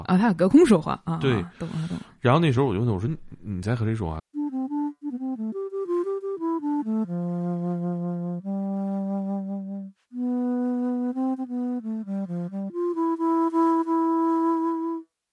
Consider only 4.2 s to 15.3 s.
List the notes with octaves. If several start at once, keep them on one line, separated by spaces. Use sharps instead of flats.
D4
C4
D4
D4
B3
C4
A3
G4
G4
F4
G4
G4
E4
D4
A3
F3
G3
B3
C4
C4
B3
A3
G3
F3
G3
F4
E4
E4
E4
E4